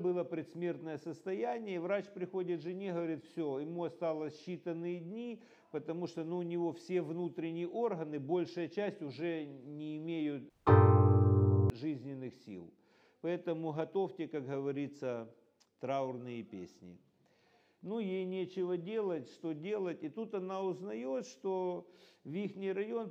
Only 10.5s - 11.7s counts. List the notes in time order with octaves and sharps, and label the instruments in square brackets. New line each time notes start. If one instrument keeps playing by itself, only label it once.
[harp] G2 A#2 G4 A4 C6 D#6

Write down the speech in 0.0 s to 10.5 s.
было предсмертное состояние, и врач приходит жене, говорит, все, ему осталось считанные дни, потому что ну, у него все внутренние органы, большая часть уже не имеют